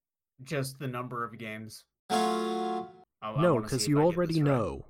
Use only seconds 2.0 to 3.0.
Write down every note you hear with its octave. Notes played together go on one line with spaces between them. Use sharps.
F#3 A3 C#4 F4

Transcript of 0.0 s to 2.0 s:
just the number of games?